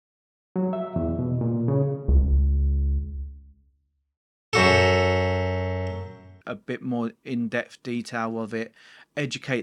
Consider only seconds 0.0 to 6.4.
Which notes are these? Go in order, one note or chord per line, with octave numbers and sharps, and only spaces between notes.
F#3
E5
E2
B2
A#2
C#3
C#2
F#2 F#4 A4